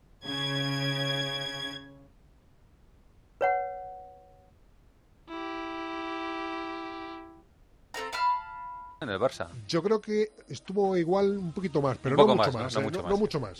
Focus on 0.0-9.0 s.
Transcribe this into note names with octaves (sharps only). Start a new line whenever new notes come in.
C#3 G#6
B4 C#5 F#5
E4 G4
C4 A4 F5 A#5
F5 A5 B5 F6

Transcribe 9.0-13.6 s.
En el Barça. Yo creo que estuvo igual un poquito más, pero no, mucho más, no, mucho más,